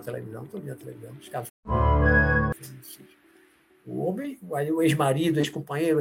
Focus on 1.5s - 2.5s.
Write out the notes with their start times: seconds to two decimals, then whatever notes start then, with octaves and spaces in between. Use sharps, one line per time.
1.68 D2 A2 B5 C6
2.01 A2 B4 C#6 G#6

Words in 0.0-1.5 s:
televisão, todo dia na televisão, os casos